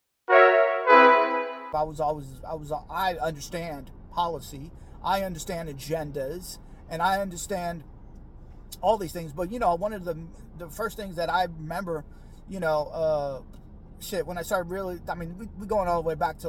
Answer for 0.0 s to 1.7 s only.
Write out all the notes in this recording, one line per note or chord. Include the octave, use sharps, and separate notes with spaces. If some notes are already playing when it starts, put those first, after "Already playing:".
F#4 A#4 C#5 E5
C4 E4 G#4 B4